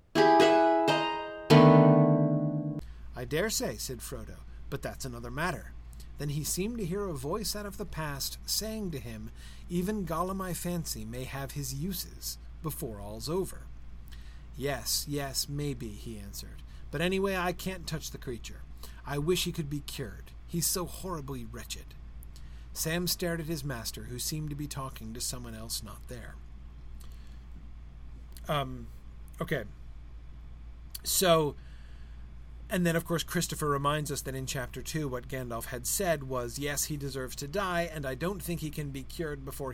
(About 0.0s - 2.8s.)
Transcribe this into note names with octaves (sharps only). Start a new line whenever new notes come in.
E4 G4 G#4
G#4 B4 E5 F#5
C5 D#5 A#5
D3 D#3 A3 B3